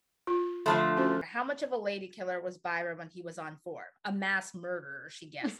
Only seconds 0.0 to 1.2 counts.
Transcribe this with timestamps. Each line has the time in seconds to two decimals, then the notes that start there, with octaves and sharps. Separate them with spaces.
0.27 F4
0.66 D3 F3 A3 A5 B5 C6
0.97 C#4 F#4 C5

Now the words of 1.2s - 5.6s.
How much of a lady killer was Byron when he was on form? A mass murderer, she guessed.